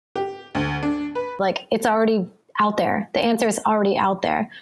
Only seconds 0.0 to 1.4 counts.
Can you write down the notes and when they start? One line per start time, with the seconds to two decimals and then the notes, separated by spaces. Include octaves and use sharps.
0.16 G4
0.55 D2
0.83 D4
1.15 B4